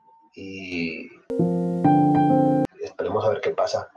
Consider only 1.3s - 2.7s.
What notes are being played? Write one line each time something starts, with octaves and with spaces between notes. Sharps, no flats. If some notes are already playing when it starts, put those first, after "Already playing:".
Already playing: C4 A#4
F3
D3 G5
G5
C4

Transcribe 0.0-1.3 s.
y